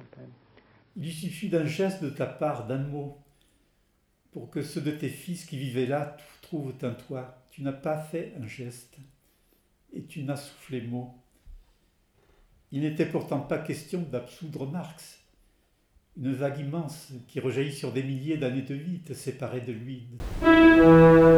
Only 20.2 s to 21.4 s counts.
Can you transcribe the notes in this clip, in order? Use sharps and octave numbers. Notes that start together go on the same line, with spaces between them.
E4
E3